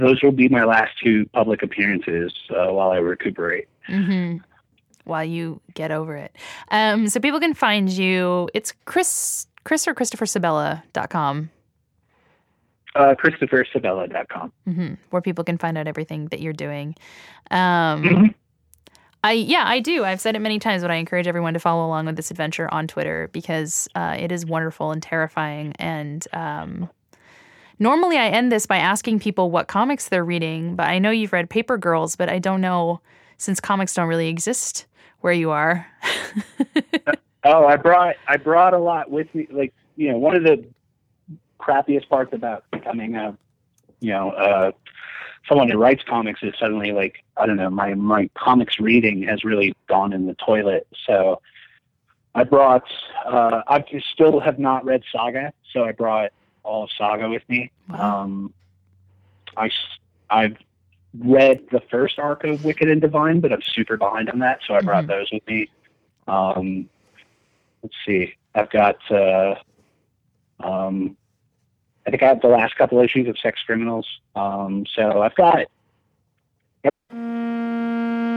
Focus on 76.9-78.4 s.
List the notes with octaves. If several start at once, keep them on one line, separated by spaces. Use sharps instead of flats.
A#3